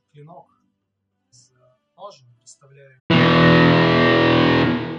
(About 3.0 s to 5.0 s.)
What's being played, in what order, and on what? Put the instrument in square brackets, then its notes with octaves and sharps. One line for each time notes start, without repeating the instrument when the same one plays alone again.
[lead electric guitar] B2 E3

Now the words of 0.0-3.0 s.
клинок за ножен, представляю